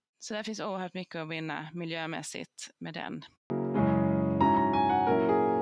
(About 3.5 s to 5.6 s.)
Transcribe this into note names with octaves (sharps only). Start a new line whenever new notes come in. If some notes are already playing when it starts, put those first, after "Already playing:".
Already playing: C#3 F#3 A#3 E4
F#2 C#3 E3 G#3 C#4
G#2 F#3 C#4 E4 A#5
A#5
G#5
F#5
A#2 F#3 C#4 E4 A#4
G#4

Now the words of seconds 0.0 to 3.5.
Så där finns oerhört mycket att vinna miljömässigt med den.